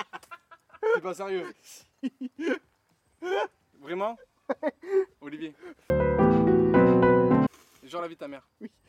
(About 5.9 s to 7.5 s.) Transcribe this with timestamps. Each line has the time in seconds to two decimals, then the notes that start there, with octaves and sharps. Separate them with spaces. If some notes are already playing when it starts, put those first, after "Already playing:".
Already playing: D2 D3 F#3 C5
6.00 B4
6.18 A2 E3 B3 G4
6.47 F#4
6.74 B2 F#3 C4 B4
7.02 B4
7.30 D3 A3 C4